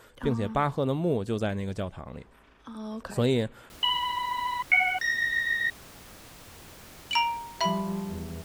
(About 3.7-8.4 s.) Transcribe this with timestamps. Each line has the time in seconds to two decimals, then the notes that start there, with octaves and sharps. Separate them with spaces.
3.83 B5
4.72 F#5
5.01 A#6
7.11 A#5 D7 F#7
7.61 F3 G3 E5 B5
8.09 E2